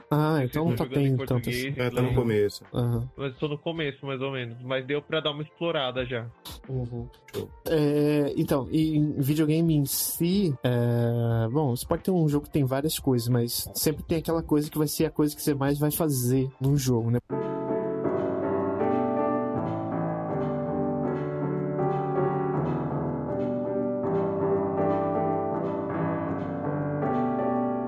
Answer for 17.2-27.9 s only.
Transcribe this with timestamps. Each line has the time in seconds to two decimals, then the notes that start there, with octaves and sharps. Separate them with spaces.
17.30 C#3 F#3 A3 E4 A4
17.67 C#3 F#3 A3 E4 A4
18.04 A1 G2 F#3 C#4 E4
18.42 A1 G2 F#3 C#4 E4
18.79 B2 A3 D4 G4 D5
19.16 B2 A3 D4 G4 D5
19.54 A1 A2 E3
19.91 A1 A2 E3
20.29 E2 D3 G3 D4
20.66 E2 D3 G3 D4
21.03 F#2 D3 F#3 C#4
21.41 F#2 D3 F#3 C#4
21.78 D2 C#3 F#3 C#4 G4
22.16 D2 C#3 F#3 C#4 G4
22.53 E1 D2 C#3 E3
22.90 E1 D2 C#3 E3
23.28 B2 G3 D4
23.65 B2 G3 D4
24.03 A1 G2 E3 G3
24.40 A1 G2 E3 G3
24.77 G2 E3 A3 D4 G4
25.14 G2 E3 A3 D4 G4
25.52 A1 G2 E3
25.89 A1 G2 E3
26.27 G1 F#2 D3
26.63 G1 F#2 D3
27.01 B2 A3 C#4 G4 D5
27.39 B2 A3 C#4 G4 D5